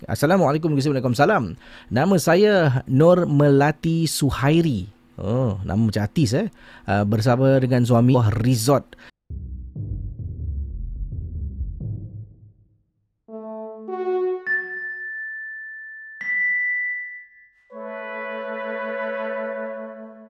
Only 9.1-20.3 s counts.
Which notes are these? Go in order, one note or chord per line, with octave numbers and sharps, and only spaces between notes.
B1
G2
F#1
D#2
C#2
E1
F#1
D#2
C2
F#1
G#2
A3
F#4
A6
B6
A3 B4 C#5